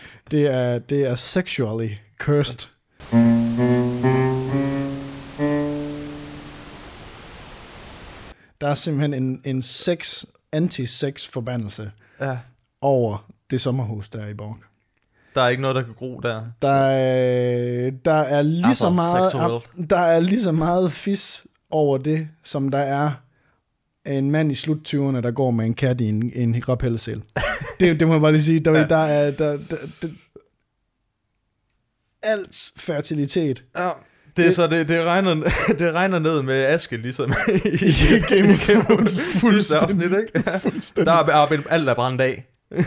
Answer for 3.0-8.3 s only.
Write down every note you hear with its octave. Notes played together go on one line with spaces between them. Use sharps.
A#2
B2
C3
C#3
D3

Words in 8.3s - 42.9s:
Der er simpelthen en, en sex, anti-sex forbandelse Ja. over det sommerhus, der er i Borg. Der er ikke noget, der kan gro der. Der er, der er lige så Altså, meget, sexuelt. der er lige så meget fis over det, som der er en mand i slut 20'erne, der går med en kat i en, en rappellesel. det, det må jeg bare lige sige. Der, Ja. ja. der er der, der, der, alt fertilitet Ja. Det er så, det, det, regner, det regner ned med aske, ligesom i, i Game of Thrones. Fuldstændig. afsnit, ikke? Ja. Fuldstændig. Der er, er alt er brændt af.